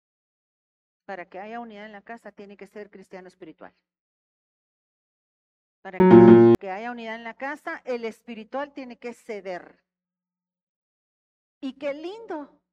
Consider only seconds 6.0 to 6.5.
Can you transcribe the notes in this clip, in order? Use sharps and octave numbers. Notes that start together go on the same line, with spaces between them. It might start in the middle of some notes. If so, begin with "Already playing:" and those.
Already playing: F#3
A#2
A#2